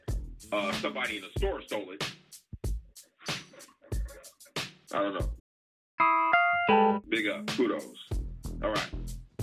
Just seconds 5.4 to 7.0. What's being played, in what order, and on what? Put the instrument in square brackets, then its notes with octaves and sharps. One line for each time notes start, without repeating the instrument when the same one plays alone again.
[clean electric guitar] E4 [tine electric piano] C#6 D#6 C7
[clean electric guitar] F5
[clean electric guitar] G3 G#3 B4 [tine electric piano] A4 G5 A5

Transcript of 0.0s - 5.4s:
uh, somebody in the store stole it. I don't know.